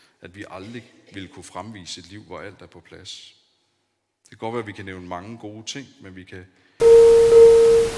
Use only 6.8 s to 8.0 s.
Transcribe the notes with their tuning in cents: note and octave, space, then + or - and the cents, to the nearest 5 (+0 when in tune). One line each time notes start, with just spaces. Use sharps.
A#4 -20
A#4 -25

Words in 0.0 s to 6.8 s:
at vi aldrig vil kunne fremvise et liv, hvor alt er på plads. Det kan godt være, at vi kan nævne mange gode ting, men vi kan,